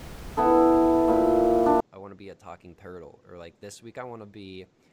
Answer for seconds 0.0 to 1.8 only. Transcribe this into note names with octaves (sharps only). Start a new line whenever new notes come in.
B3 E4 A4
A#2 B5
D4